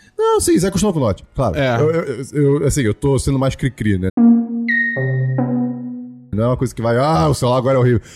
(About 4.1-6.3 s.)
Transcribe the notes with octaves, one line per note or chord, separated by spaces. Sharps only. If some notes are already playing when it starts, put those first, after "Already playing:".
A#3
A#6
C3
B3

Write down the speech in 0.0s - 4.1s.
Não, sim, você acostuma com o Note, claro. É. Eu, eu- eu- assim, eu tô sendo mais cri-cri, né?